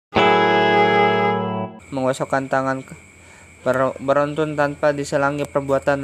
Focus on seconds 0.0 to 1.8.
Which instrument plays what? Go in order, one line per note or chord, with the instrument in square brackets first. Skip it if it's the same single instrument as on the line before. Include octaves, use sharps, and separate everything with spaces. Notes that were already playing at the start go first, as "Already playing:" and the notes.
[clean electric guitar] A2 F#3 E4 [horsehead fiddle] G#4 [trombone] A#4